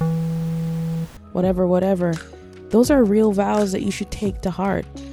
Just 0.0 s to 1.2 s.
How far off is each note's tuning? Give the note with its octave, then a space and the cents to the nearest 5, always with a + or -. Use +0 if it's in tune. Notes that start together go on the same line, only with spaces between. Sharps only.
E3 -10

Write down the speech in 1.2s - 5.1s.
whatever, whatever, those are real vows that you should take to heart.